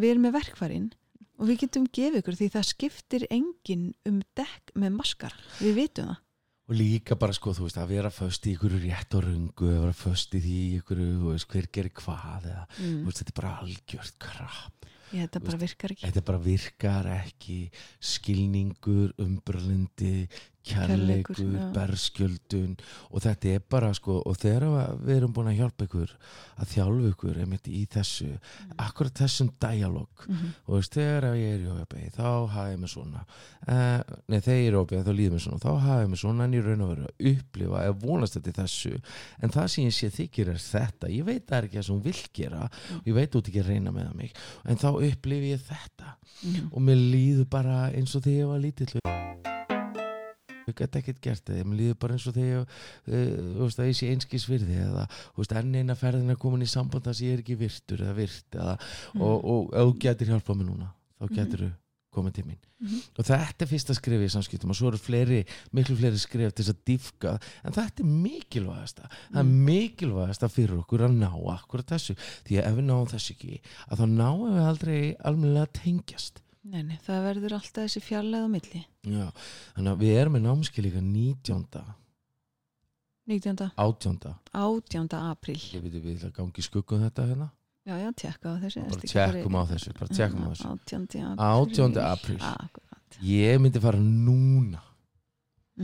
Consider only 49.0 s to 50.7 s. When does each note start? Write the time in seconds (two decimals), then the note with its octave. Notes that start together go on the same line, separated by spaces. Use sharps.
49.05 F2 D4 F5 G#5
49.45 A3 C4 F5
49.70 G#3 A#3 B3
49.95 A4 E5
50.49 C4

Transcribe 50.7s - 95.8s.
ég gæti ekkert gert það, mér líður bara eins og þegar uh, að ég sé einskis virði eða veist, enn eina ferðin er komin í samband þar sem ég er ekki virtur eða virt eða, og, og ef þú getur hjálpað mér núna þá getur þú komið til mín. Mhm. og þetta er fyrsta skrif í samskiptum og svo eru fleiri, miklu fleiri skrif til þess að dýfka, en þetta er mikilvægasta. Það er mikilvægasta fyrir okkur að ná akkurat þessu, því að ef við náum þessu ekki, að þá náum við aldrei almennilega að tengjast Nei, nei, það verður alltaf þessi fjarlæð á milli Já, þannig að við erum með námskil líka 19. 19. 18. 18. apríl Ég veit við ætla að gangi í skuggum þetta hérna Já, já, tjekka á þessu bara tjekkum á þessu, bara tjekkum á þessu 18. 18. apríl. Akkurat Ég myndi fara núna og